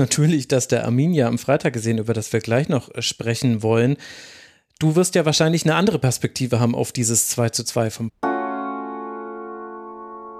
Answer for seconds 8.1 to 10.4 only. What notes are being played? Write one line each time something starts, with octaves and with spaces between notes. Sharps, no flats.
A3 C#4 F4 F#4